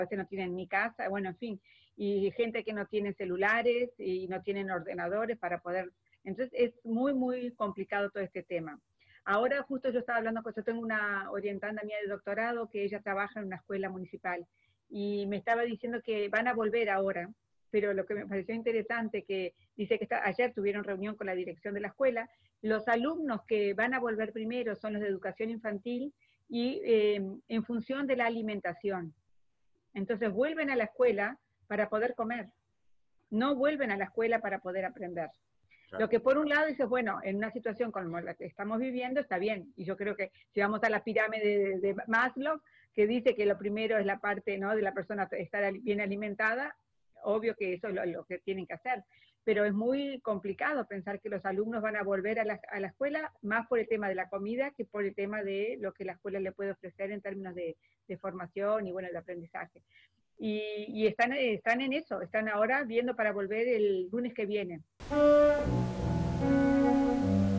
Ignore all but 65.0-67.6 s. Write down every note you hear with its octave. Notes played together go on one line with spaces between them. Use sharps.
D4
B1
B1 E2
B3 C#4
G2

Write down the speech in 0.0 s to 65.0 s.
veces no tienen ni casa, bueno, en fin, y gente que no tiene celulares y no tienen ordenadores para poder... Entonces es muy, muy complicado todo este tema. Ahora justo yo estaba hablando con, yo tengo una orientanda mía de doctorado que ella trabaja en una escuela municipal y me estaba diciendo que van a volver ahora, pero lo que me pareció interesante, que dice que ayer tuvieron reunión con la dirección de la escuela, los alumnos que van a volver primero son los de educación infantil y em, en función de la alimentación. Entonces vuelven a la escuela para poder comer, no vuelven a la escuela para poder aprender. Lo que por un lado dices, bueno, en una situación como la que estamos viviendo está bien, y yo creo que si vamos a la pirámide de, Maslow, que dice que lo primero es la parte ¿no? de la persona estar bien alimentada, obvio que eso es lo, que tienen que hacer, pero es muy complicado pensar que los alumnos van a volver a la, a la, escuela más por el tema de la comida que por el tema de lo que la escuela le puede ofrecer en términos de, de formación y bueno, de aprendizaje. Y, y, están, están en eso, están ahora viendo para volver el lunes que viene.